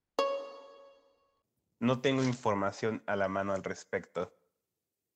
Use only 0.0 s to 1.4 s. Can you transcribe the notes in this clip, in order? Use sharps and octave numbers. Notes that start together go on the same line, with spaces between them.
C#5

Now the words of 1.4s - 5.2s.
No tengo información a la mano al respecto.